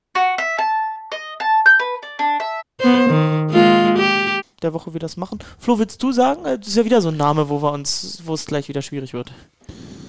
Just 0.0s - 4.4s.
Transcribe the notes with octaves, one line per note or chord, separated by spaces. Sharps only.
F#4
E5
A5
D#5
A5
G6
B4
D5
D4
E5
B3 C5
D#3
G#3 A#3 F4
G4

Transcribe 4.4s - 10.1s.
der Woche wir das machen. Flo, willst du sagen? Äh, Das ist ja wieder so ein Name, wo wir uns, wo es gleich wieder schwierig wird.